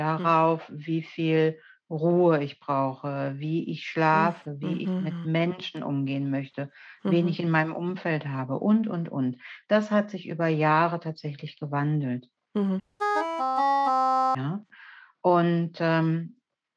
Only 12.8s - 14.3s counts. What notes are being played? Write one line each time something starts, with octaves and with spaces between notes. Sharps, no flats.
G#4
D#4
E4
C4
C#4
C4